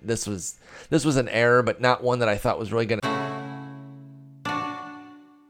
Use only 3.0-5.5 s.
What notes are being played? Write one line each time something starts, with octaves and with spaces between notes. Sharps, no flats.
C#3 A3 E4 F#4 F#5
D4 F#4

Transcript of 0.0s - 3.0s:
This was this was an error, but not one that I thought was really going